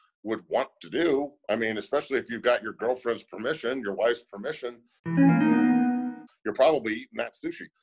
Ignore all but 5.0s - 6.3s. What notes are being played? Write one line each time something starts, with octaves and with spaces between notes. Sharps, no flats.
E3
C#4
A#3
D#4
B3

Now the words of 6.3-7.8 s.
you're probably eating that sushi.